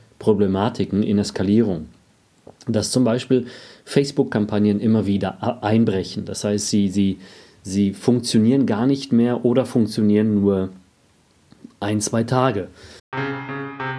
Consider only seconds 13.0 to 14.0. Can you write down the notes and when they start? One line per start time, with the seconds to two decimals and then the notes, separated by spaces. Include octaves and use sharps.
13.13 C3
13.17 C#3
13.49 C#3
13.80 C3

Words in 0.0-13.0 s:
Problematiken in der Skalierung. Dass zum Beispiel Facebook-Kampagnen immer wieder einbrechen. Das heißt, sie, sie, sie funktionieren gar nicht mehr oder funktionieren nur ein, zwei Tage.